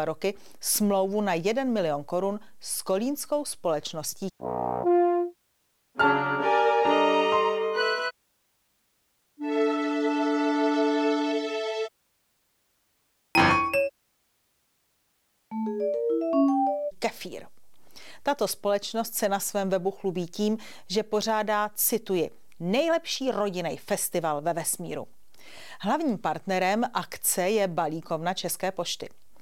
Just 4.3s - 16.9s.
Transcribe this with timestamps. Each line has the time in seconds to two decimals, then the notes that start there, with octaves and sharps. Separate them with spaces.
4.41 B1
4.84 F4
5.99 C#3 F#3 D4 A5 A#5 F6
6.41 G4 A#4 D5 G#5
6.85 G3 D4 A4 D#5 A#5
7.32 C6
7.75 B4 E5 F#6
9.40 D4 A4 E5
13.35 G1 F2 E4 G5 D#7
13.51 C#6
13.74 C#5 E7
15.51 A3
15.66 G#4
15.80 D5
15.94 A#4
16.10 E4
16.21 E5
16.33 C#4
16.48 G5
16.67 D5